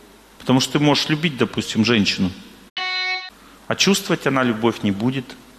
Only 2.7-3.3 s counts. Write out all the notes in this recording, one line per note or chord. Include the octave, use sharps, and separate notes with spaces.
F#4